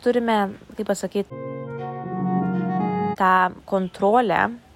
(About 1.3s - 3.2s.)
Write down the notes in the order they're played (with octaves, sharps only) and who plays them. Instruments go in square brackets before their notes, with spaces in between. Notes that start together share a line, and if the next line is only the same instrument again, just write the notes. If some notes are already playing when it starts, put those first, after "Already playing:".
Already playing: [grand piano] A#2 C#3 [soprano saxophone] C5
[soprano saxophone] A#4
F#4
F#4
[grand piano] F3 [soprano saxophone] F#4
[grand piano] F#3
[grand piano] C#3 F3 [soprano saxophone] F#4
[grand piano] G#3
[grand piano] D#3 F#3 [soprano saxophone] F4
[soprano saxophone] F4
F#4
[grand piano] G#2 [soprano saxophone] G#4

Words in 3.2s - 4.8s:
tą kontrolę,